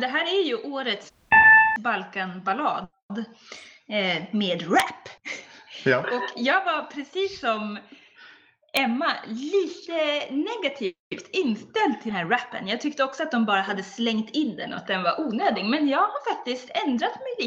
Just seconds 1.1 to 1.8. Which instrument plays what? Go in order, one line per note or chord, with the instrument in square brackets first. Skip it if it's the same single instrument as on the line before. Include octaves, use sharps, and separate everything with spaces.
[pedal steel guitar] A5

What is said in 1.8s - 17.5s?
Balkanballad med rap. Ja. Och jag var precis som Emma lite negativt inställd till den här rappen. Jag tyckte också att de bara hade slängt in den och att den var onödig. Men jag har faktiskt ändrat mig